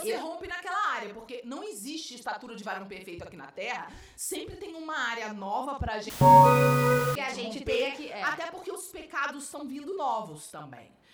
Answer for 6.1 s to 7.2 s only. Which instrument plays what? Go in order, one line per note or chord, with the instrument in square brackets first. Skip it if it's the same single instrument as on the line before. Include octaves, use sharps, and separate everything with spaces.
[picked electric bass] C#3 B3 [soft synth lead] C#5 [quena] A#5
[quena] B4 [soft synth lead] D#6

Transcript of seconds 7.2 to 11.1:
Que a gente romper, tem aqui. É. Até porque os pecados estão vindo novos também.